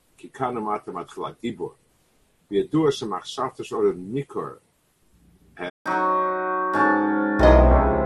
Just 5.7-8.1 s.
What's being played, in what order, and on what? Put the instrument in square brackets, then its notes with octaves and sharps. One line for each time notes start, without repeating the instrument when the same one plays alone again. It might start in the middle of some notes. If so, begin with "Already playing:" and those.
[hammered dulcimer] F#3 D#4
G#2 C#4 A5
[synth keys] B1 D#5 [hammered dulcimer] C3 F3 E4
[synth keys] C#2